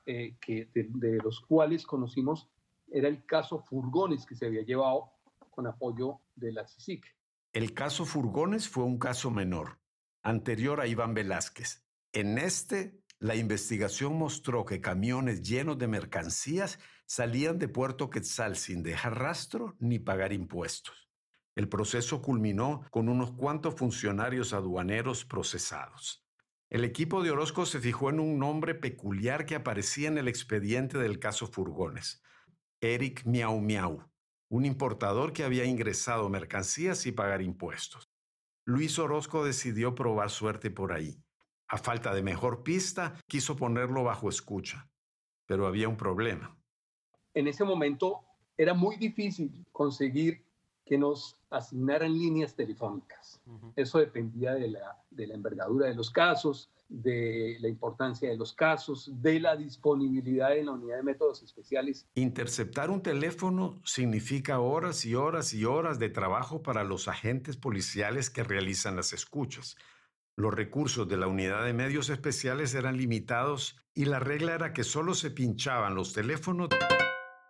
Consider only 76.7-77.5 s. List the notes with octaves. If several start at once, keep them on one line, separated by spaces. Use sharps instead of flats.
C5
F5
C5
F#5